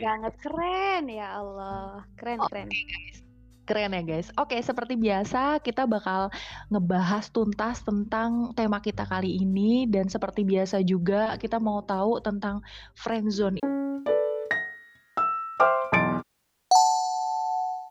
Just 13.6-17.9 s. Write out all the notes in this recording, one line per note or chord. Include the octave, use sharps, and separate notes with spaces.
C#4
A4 B4 D5
A#6
E6
C5 E5 G5 C6 D6 F6
B1 E2 C6 A6 D7
F#5 A5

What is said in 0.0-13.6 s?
banget. Keren ya Allah. Keren, Oke, keren. guys. Keren ya guys. Oke, seperti biasa kita bakal ngebahas tuntas tentang tema kita kali ini dan seperti biasa juga kita mau tahu tentang friendzone